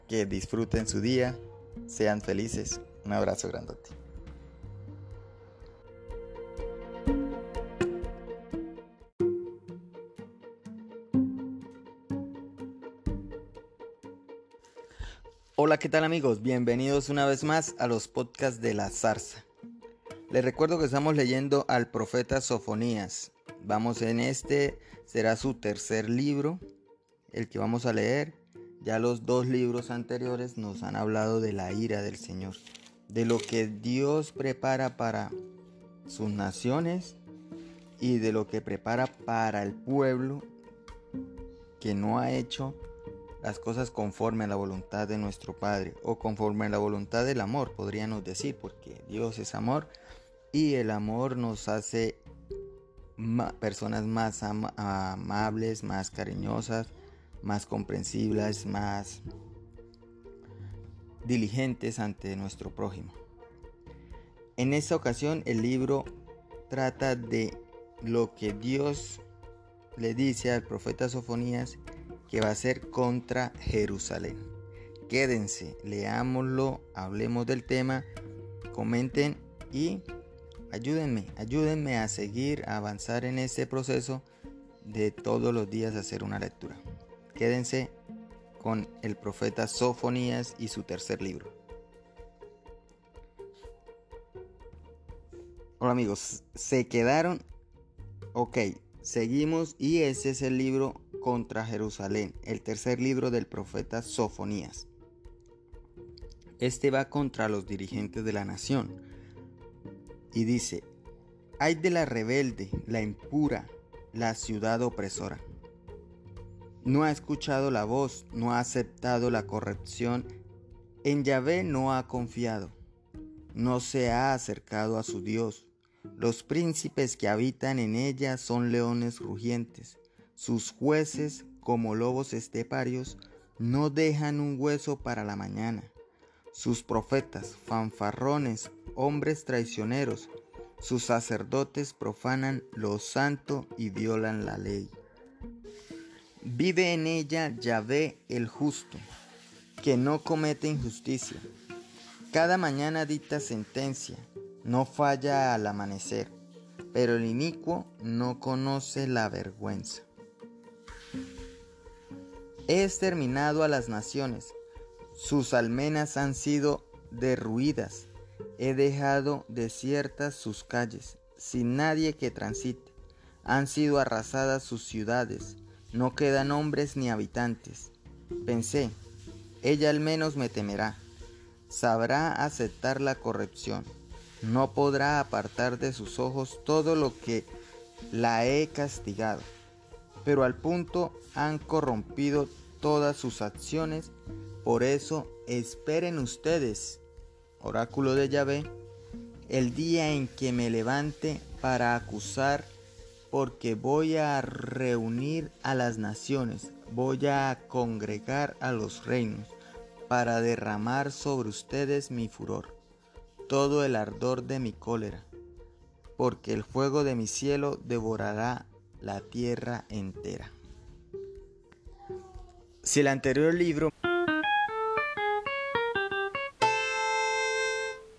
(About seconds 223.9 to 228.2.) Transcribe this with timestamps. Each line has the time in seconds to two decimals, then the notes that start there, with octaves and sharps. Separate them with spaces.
224.04 F4
224.28 D#4
224.44 G#5
224.68 A4
224.97 D5
225.17 G#4
225.46 C#5
225.75 A#4
225.95 G4
226.11 G4
226.35 C#5
226.62 A4 C5